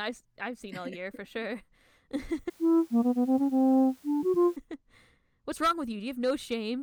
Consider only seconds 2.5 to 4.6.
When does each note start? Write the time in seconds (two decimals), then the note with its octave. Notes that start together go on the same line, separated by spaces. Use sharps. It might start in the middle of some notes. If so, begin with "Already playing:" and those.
2.61 E4
2.91 A#3
3.04 B3
3.15 B3
3.27 C4
3.39 C#4
3.51 C4
4.05 D4
4.24 F#4
4.35 F4